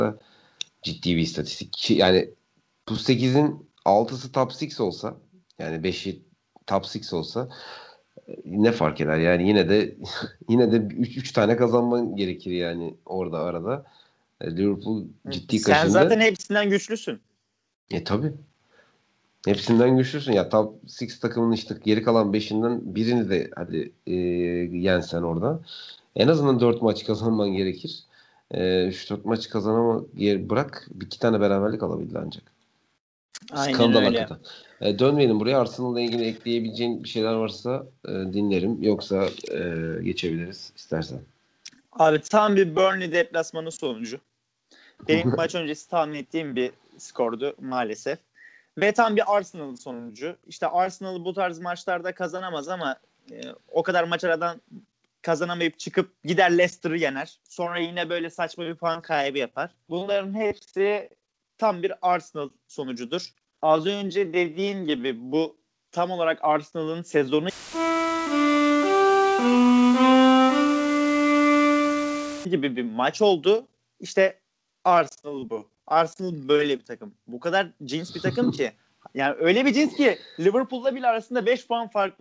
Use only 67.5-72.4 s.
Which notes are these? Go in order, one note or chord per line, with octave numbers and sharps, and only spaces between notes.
E4
D4
G4
B3
C4
D4